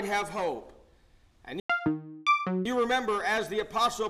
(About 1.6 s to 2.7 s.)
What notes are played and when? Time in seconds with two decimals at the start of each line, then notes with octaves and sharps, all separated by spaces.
1.69 F5
1.86 D#3
2.27 D6
2.46 F#3